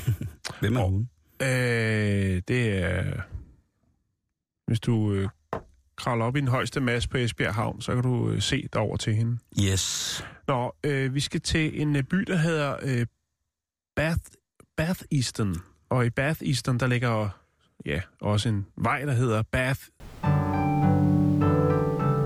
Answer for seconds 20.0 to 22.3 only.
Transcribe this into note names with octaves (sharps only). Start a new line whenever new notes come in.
F#2 D3 G3 A5
G5
G2 F#3
F#2 E3 G3 A4
G4
C#3 G3 A4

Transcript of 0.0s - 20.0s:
Hvem er hun? Øh, det er... Hvis du øh, kravler op i den højeste masse på Esbjerg Havn, så kan du øh, se derover til hende. Yes. Nå, øh, vi skal til en øh, by, der hedder øh, Bath, Bath Easton. Og i Bath Easton, der ligger ja, også en vej, der hedder Bath